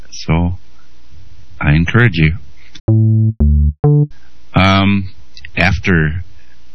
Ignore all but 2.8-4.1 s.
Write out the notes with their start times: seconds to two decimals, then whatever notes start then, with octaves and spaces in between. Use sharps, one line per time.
2.88 A2
3.40 D2
3.84 D3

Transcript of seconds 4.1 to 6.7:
Um, after